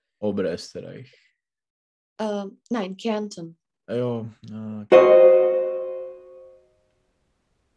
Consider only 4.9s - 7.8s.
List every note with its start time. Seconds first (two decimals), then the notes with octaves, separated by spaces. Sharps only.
4.92 F#4 C5 D#5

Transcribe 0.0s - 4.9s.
Oberösterreich. Äh, nein, Kärnten. Ja, ja